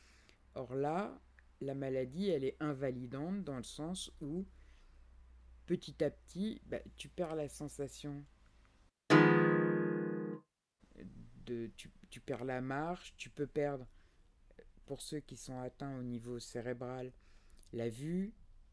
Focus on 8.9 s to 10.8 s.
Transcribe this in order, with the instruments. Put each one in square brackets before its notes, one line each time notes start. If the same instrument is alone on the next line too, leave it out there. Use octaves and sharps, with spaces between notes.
[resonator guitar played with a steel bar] D#3 F3 G#3 B3